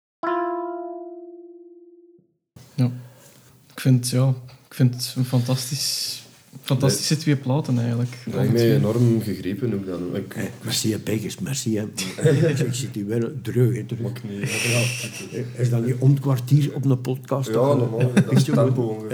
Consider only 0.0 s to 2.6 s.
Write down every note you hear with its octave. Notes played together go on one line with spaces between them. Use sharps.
E4 F4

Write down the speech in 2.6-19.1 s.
ja. Ik vind, ja, vind het een fantastisch, fantastische twee platen eigenlijk. Heeft mij twee. enorm gegrepen ook dan. Ik, Eh, merci, hè, merci. Hè. ik zit hier terug. Mag niet. Ja, is dat niet om het kwartier op een podcast? Ja, normaal. Dat is je tempo ongeveer.